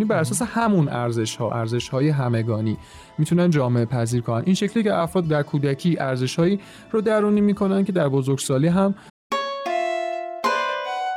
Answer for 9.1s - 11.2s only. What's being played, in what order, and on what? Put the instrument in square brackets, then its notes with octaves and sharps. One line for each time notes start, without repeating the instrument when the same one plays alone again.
[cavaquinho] C#5
[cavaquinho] F4 [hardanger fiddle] E5
[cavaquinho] B4 C6 [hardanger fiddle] C5 D5
[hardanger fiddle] F#5